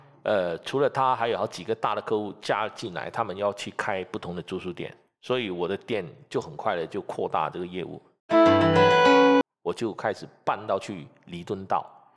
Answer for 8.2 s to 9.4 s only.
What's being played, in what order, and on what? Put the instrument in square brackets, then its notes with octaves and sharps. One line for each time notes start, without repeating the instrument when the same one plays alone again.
[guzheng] A3 [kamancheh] E4
[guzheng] G2
E3
[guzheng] F#3 [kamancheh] B4
[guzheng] F#3
C#4